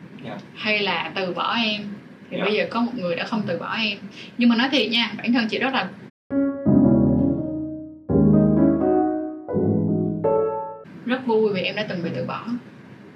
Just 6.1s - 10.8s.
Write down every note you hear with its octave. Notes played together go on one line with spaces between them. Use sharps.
C#4
E1 E2 C#3 D#4
C#4 E4
C#4 E4
D#4
D#2 D#3 G#3 C#4
D#4
C#4 E4
D#4 F#4
B4
A1 G#2 E3 G#3 F#4 A4
D#4 F#4
A4 C#5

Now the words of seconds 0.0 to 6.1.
Dạ. hay là từ bỏ em. Thì Dạ. bây giờ có một người đã không từ bỏ em. Nhưng mà nói thiệt nha bản thân chị rất là